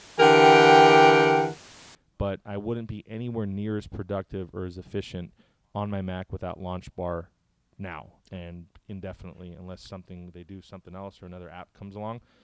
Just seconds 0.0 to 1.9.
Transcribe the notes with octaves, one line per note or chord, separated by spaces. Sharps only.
D3 E3 G4 A#4 F#5 G5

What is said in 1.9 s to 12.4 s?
but I wouldn't be anywhere near as productive or as efficient on my Mac without Launch Bar now and indefinitely unless something they do something else or another app comes along.